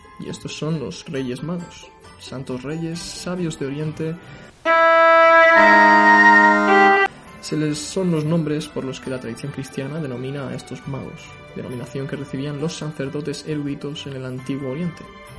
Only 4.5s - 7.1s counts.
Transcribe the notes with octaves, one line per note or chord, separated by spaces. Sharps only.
E4
G#3 D#4 F5 A#5
G4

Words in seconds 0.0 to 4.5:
y estos son los Reyes Magos, santos reyes, sabios de Oriente,